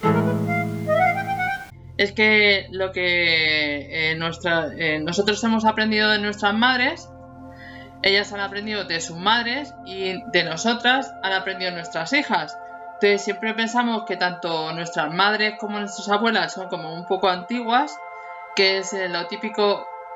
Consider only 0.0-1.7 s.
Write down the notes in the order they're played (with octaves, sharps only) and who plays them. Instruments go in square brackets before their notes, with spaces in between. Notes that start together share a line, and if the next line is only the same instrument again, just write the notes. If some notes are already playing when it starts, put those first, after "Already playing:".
[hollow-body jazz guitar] A2 E3 G#3 [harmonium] A4
[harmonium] A#4
B4
F5
D#5
E5
F#5
F5
G5
G5
F#5
G5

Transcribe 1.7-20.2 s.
es que lo que eh, nuestra- eh, nosotros hemos aprendido de nuestras madres, ellas han aprendido de sus madres y de nosotras han aprendido nuestras hijas. Entonces siempre pensamos que tanto nuestras madres como nuestras abuelas son como un poco antiguas, que es eh, lo típico